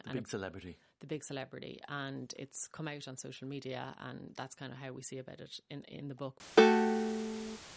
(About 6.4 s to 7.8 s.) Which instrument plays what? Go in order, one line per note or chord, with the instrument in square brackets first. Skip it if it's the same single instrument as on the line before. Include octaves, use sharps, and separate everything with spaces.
[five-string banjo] A3 F#4 G4 A4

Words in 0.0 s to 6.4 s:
The big celebrity. The big celebrity, and it's come out on social media, and that's kind of how we see about it in in the book.